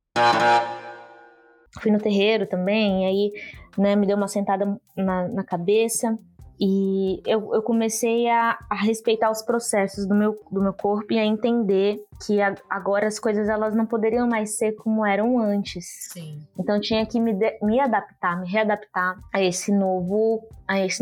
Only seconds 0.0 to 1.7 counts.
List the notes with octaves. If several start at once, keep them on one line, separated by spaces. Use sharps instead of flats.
A#2
A2
A#2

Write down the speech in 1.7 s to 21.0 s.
fui no terreiro também, e aí, né, me deu uma sentada na, na cabeça. E eu, eu comecei a, a respeitar os processos do meu, do meu corpo e a entender que a- agora as coisas elas não poderiam mais ser como eram antes. Sim. Então eu tinha que me, de- me adaptar, me readaptar a esse novo a esse